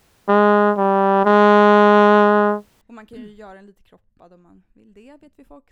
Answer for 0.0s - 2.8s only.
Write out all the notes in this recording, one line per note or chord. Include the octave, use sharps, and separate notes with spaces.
G#3
G3
G#3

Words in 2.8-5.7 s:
Och man kan ju göra den lite kroppad om man vill det, vet vi folk